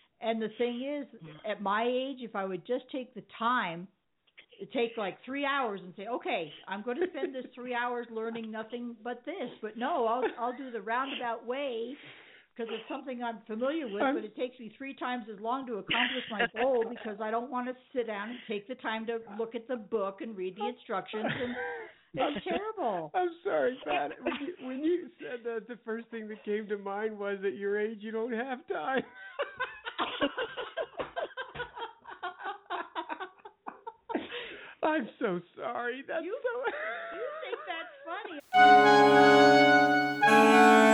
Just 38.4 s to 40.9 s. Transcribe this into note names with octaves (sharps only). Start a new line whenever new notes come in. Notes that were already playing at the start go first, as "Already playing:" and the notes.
C#3 G#3 D4 F#5
G#5
F#5
D3 A3 C#4 G#5
F#5